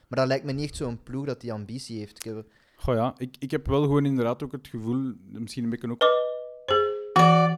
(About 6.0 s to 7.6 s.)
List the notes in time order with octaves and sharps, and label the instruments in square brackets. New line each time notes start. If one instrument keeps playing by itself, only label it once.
[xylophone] B4 D#5 D6
[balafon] G#4 C5
[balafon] E3 [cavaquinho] F#4 D5